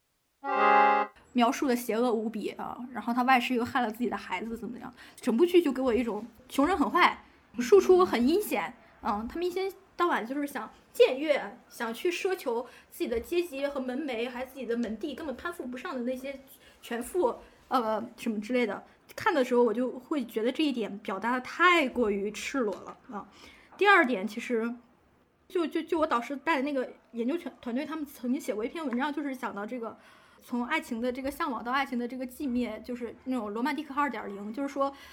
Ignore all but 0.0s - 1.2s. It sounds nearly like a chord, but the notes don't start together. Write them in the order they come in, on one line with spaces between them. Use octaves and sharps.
C#4 G4 C5 G#3 G#4